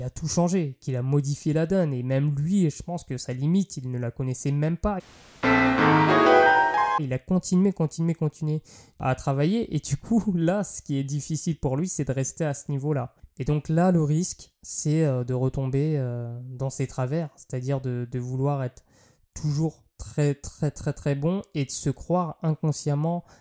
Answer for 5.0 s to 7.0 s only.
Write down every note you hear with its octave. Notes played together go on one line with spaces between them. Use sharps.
A#1 C4 A4 C5 B6
G#2 D#3 A#3 A4 A#5
D#4 E4 F#4 G#4 C#5
B4 E5 G5
A#5 G6
G#5 C6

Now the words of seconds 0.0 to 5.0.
a tout changé, qu'il a modifié la donne. Et même lui, je pense que sa limite, il ne la connaissait même pas.